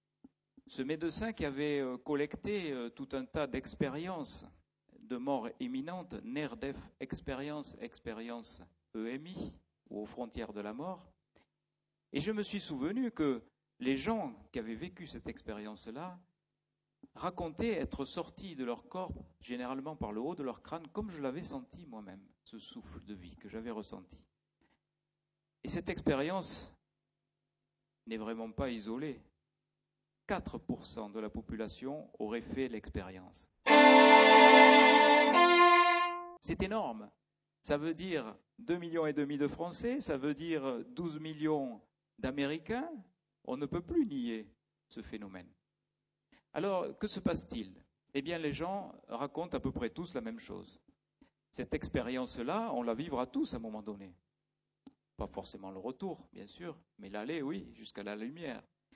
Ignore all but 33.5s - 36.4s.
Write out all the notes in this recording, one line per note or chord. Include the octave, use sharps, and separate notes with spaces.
A3 C4 D4 A#5 A6 C7
F4